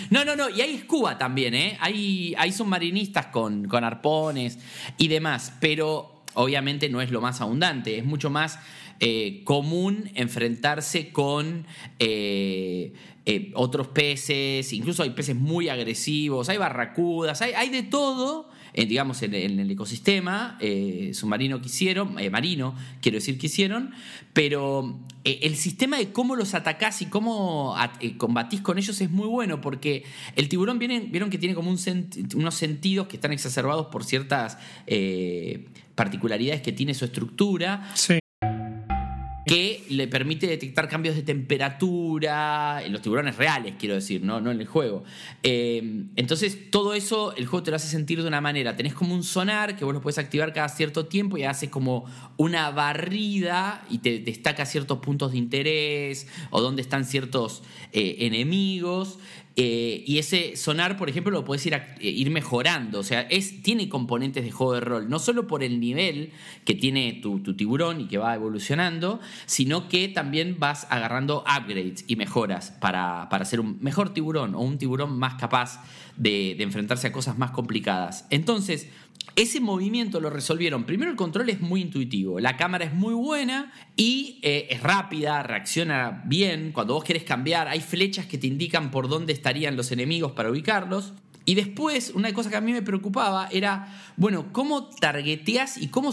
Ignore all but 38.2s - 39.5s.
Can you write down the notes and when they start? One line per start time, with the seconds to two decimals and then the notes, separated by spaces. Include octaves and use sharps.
38.42 A2 F#5
38.90 C2 G5